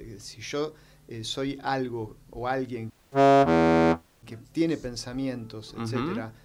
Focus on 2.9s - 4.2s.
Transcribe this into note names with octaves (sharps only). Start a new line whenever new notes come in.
C#3
E2